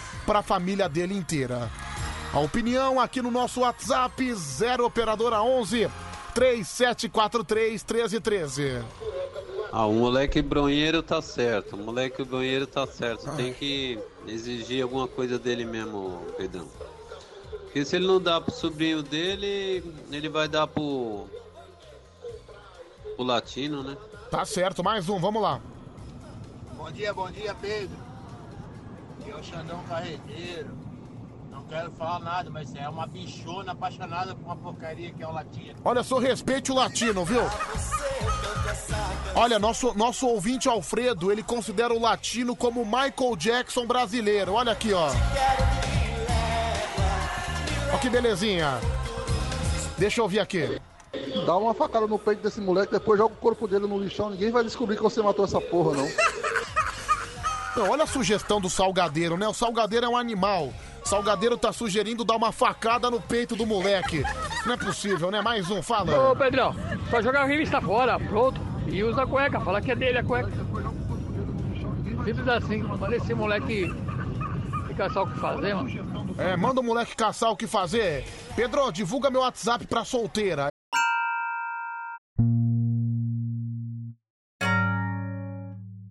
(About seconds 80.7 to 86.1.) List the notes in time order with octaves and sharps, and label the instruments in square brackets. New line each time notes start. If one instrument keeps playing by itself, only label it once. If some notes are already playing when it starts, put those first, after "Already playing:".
[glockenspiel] A#5 B5 F6 G6 D7 E7
[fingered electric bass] A#2 A#3
[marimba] G#2 F#3 [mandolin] C#4 D5 A#5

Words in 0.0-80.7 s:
pra família dele inteira. A opinião aqui no nosso WhatsApp 0 operadora 11 3743 1313. Ah, o moleque bronheiro tá certo. O moleque bronheiro tá certo. Ah. Tem que exigir alguma coisa dele mesmo, Pedrão. Porque se ele não dá pro sobrinho dele, ele vai dar pro. pro latino, né? Tá certo, mais um, vamos lá. Bom dia, bom dia, Pedro. Aqui é o Xandão Carreteiro. Não quero falar nada, mas é uma bichona apaixonada por uma porcaria que é o latino. Olha só, respeite o latino, viu? Olha, nosso, nosso ouvinte Alfredo, ele considera o latino como o Michael Jackson brasileiro. Olha aqui, ó. Olha que belezinha. Deixa eu ouvir aqui. Dá uma facada no peito desse moleque, depois joga o corpo dele no lixão. Ninguém vai descobrir que você matou essa porra, não. Não, olha a sugestão do salgadeiro, né? O salgadeiro é um animal. Salgadeiro tá sugerindo dar uma facada no peito do moleque. Não é possível, né? Mais um, fala. Ô Pedrão, só jogar a revista fora, pronto. E usa a cueca, fala que é dele a cueca. Simples assim, manda esse moleque ficar só o que fazer, mano. É, manda o moleque caçar o que fazer. Pedro, divulga meu WhatsApp pra solteira.